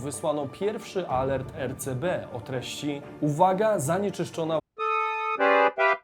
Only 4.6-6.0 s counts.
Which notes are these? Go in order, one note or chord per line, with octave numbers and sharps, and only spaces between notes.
A4 D#6
C#4 G4 G#4 B4 C5 D5
G4 B4 E5 F5 G5